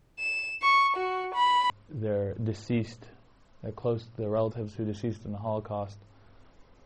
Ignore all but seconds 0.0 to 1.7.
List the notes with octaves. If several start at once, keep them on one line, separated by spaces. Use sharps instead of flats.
E7
C#6
F#4
B5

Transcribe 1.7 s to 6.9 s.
their deceased, their close, their relatives who deceased in the Holocaust.